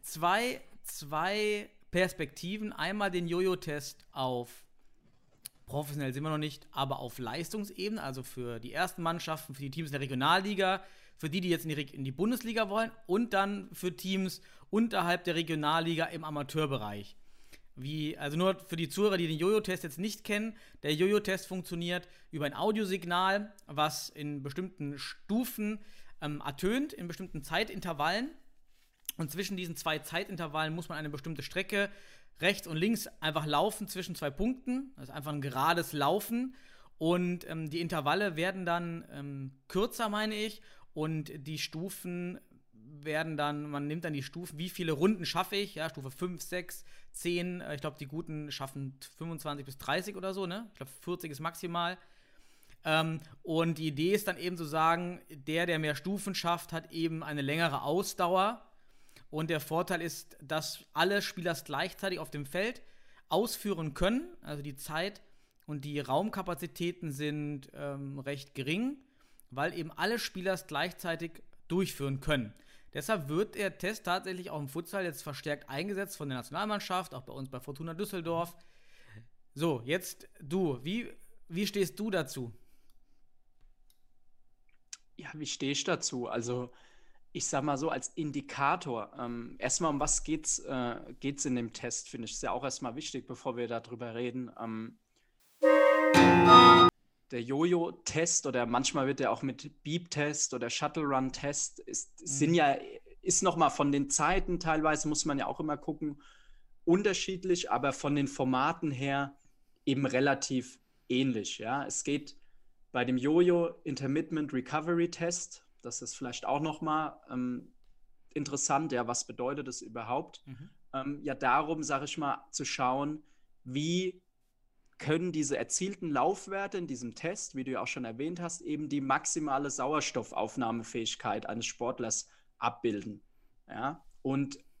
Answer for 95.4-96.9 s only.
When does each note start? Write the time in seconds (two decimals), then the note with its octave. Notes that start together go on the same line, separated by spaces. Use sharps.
95.62 D#4 C5 C#5
96.14 F#2 A#2 F3 A5
96.47 B3 E5 A#5 D#6 F6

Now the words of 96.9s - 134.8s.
der Jojo-Test oder manchmal wird er auch mit Beep-Test oder Shuttle-Run-Test, ist, mhm. sind ja ist nochmal von den Zeiten teilweise, muss man ja auch immer gucken, unterschiedlich, aber von den Formaten her eben relativ ähnlich. Ja? Es geht bei dem Jojo Intermittent Recovery Test, das ist vielleicht auch nochmal ähm, interessant, ja, was bedeutet das überhaupt? Mhm. Ähm, ja, darum, sage ich mal, zu schauen, wie können diese erzielten Laufwerte in diesem Test, wie du ja auch schon erwähnt hast, eben die maximale Sauerstoffaufnahmefähigkeit eines Sportlers abbilden. Ja? Und